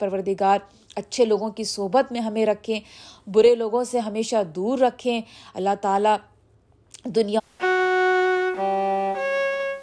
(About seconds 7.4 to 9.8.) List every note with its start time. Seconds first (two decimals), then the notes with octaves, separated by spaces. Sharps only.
7.61 F#4
8.58 G3
9.17 C#5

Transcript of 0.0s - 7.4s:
پروردگار، اچھے لوگوں کی صحبت میں ہمیں رکھیں، برے لوگوں سے ہمیشہ دور رکھیں، اللہ تعالیٰ دنیا